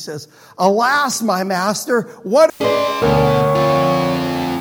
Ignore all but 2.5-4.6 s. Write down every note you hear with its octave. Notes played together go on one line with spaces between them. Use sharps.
C#4 G#4 B4 D5 D#5 C6
D2 B2 A#4 C#5
C4 F4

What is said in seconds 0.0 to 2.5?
says, Alas, my master, what